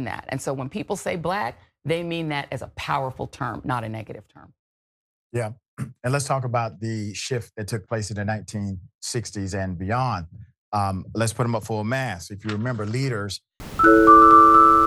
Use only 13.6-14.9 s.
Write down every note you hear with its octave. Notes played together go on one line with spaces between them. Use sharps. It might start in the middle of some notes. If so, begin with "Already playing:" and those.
E6
E4 A4 C#5 F#6
D6
E6
D6
E6